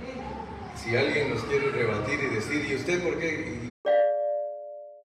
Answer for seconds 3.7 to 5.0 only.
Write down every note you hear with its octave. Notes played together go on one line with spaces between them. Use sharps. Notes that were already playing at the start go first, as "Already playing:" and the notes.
G#4 D5 F5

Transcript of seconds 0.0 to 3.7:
Si alguien nos quiere rebatir y decir, ¿y usted por qué?